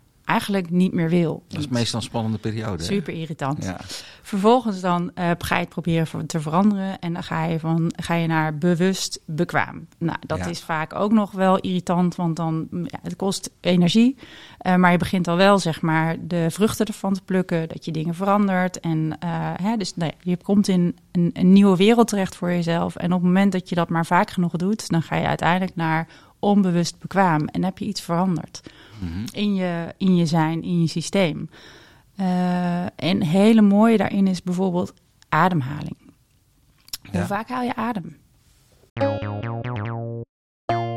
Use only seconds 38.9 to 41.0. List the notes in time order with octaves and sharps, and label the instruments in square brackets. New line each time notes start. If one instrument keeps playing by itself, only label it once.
[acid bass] A#2
[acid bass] G#2 [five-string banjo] C#4
[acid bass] G#2
A#2
B2
G#2
A#2
[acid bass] A#2 [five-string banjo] F4